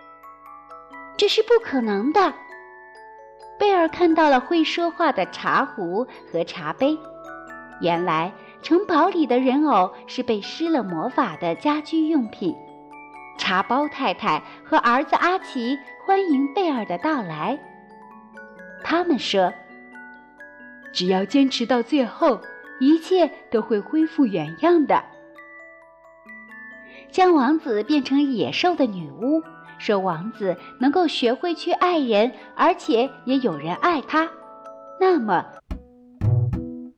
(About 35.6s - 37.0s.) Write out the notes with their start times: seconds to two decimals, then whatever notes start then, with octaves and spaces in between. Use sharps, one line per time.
35.71 B3
36.21 G#2 B2
36.53 B3 E4